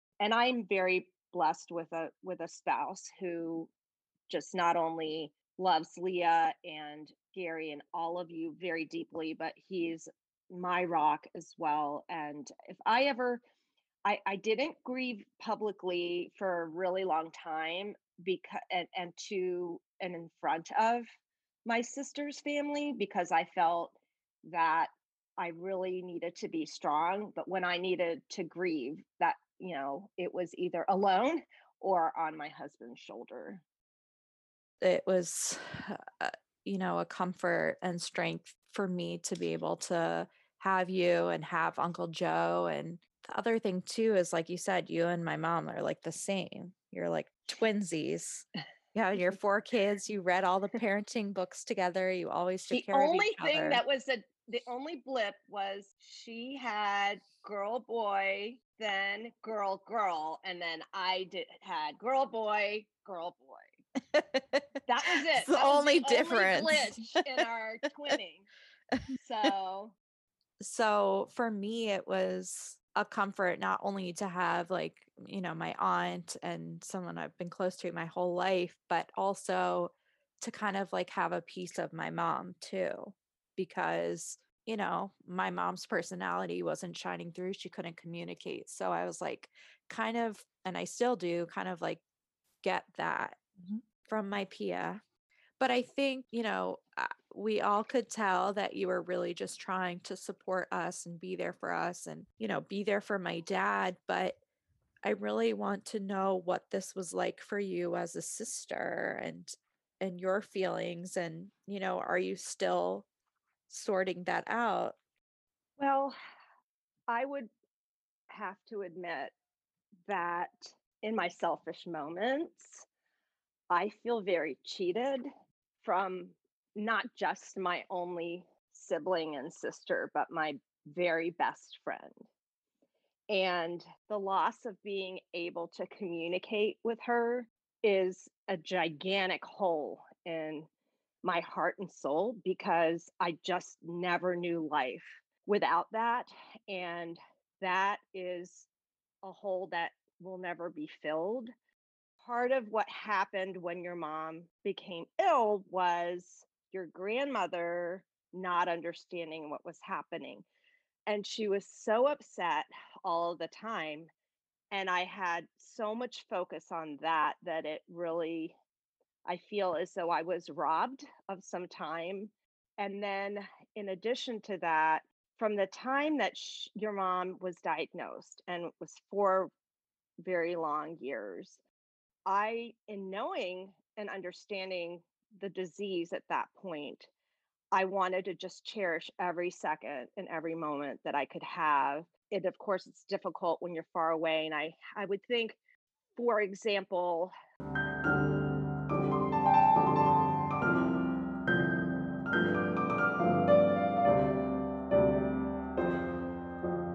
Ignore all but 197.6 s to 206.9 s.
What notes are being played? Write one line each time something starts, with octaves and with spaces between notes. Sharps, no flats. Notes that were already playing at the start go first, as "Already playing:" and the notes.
Already playing: D2 D3 G3 C4
G6
D2 D3 G3 C4 F6
F2 D3 G3 C4 D6
C6
A5
G5
A5
F2 D3 G3 C4 D6
C6
A5
C6
D6
C2 C3 F3 C4 F6
C2 C3 F3 C4 G6
F6
G2 F3 A3 C4 G6
D6
D6
D6
F6
G2 F3 A3 C4 F5
D5
F5
F5
D2 C3 G3 C4 D5
D2 C3 G3 C4 D5
F2 F3 C4 C5
F2 F3 C4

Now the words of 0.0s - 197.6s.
And I'm very blessed with a with a spouse who just not only loves Leah and Gary and all of you very deeply, but he's my rock as well. And if I ever, I, I didn't grieve publicly for a really long time because and, and to and in front of my sister's family because I felt that I really needed to be strong. But when I needed to grieve, that you know, it was either alone or on my husband's shoulder it was uh, you know a comfort and strength for me to be able to have you and have uncle joe. And the other thing too is like you said you and my mom are like the same. You're like twinsies. Yeah your four kids. You read all the parenting books together. You always took the care only of each thing other. that was a the only blip was she had girl boy then girl girl and then i did had girl boy girl boy. That was it. the that only the difference only in our twinning. So, so for me, it was a comfort not only to have like you know my aunt and someone I've been close to my whole life, but also to kind of like have a piece of my mom too, because you know my mom's personality wasn't shining through she couldn't communicate so i was like kind of and i still do kind of like get that mm-hmm. from my Pia. But I think, you know, uh, we all could tell that you were really just trying to support us and be there for us and, you know, be there for my dad. But I really want to know what this was like for you as a sister and and your feelings and you know are you still sorting that out well i would have to admit that in my selfish moments, I feel very cheated from not just my only sibling and sister, but my very best friend. And the loss of being able to communicate with her is a gigantic hole in my heart and soul because I just never knew life without that. And that is a hole that will never be filled. Part of what happened when your mom became ill was your grandmother not understanding what was happening. And she was so upset all the time. And I had so much focus on that that it really, I feel as though I was robbed of some time. And then, in addition to that, from the time that sh- your mom was diagnosed and it was four very long years. I, in knowing and understanding the disease at that point, I wanted to just cherish every second and every moment that I could have. And of course, it's difficult when you're far away. And I, I would think, for example,